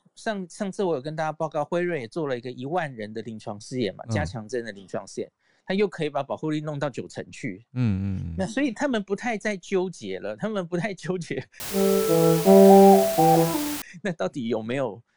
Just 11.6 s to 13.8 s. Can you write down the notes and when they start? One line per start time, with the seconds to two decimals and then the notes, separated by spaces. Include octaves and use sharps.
11.72 G3 A4
12.09 E3
12.46 G3 E5
12.70 G5
12.94 E5
13.18 E3 G5
13.36 E4
13.54 D4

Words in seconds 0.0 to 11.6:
上上次我有跟大家报告，辉瑞也做了一个一万人的临床试验嘛，加强针的临床试验，他又可以把保护力弄到九成去。嗯嗯，那所以他们不太在纠结了，他们不太纠结，